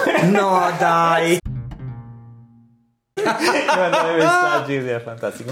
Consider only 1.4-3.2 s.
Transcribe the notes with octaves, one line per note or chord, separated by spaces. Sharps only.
C3
A#2
D#3
C3
A#2